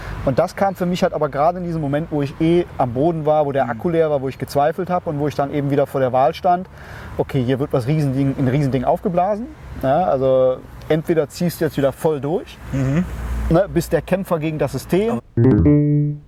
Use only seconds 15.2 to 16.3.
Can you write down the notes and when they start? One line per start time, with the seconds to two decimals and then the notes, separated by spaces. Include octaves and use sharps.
15.37 A#2
15.44 C3
15.51 G#2
15.58 E2
15.65 D3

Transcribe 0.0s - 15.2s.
Und das kam für mich halt aber gerade in diesem Moment, wo ich eh am Boden war, wo der Akku leer war, wo ich gezweifelt habe und wo ich dann eben wieder vor der Wahl stand. Okay, hier wird was Riesending, ein Riesending aufgeblasen. Ja, also entweder ziehst du jetzt wieder voll durch, ne, bist der Kämpfer gegen das System Mhm.